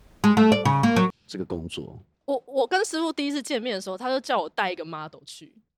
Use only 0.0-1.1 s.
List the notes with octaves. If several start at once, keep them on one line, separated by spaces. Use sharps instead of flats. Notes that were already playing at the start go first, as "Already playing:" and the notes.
G#3
A3
D5
C#3
A#3
F#3